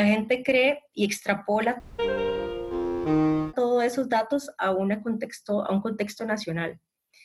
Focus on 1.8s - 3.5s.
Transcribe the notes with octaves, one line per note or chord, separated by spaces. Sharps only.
G2 A#4
C5
A#4
F3
F2
D#3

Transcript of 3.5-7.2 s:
todos esos datos a, una contexto, a un contexto nacional.